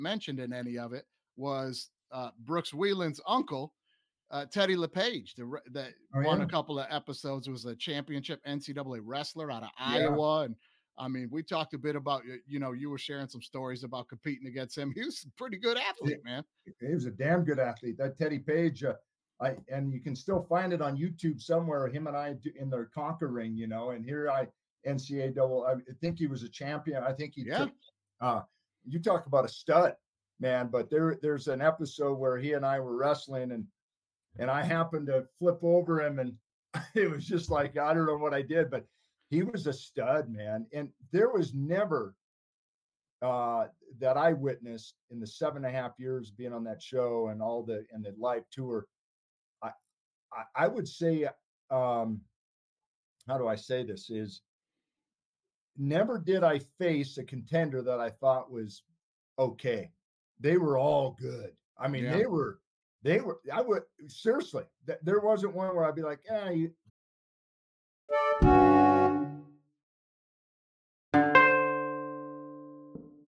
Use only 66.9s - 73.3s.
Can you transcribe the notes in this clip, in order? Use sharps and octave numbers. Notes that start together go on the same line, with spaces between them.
A4 D5
G2 D3 C#4 F#4
D3
C5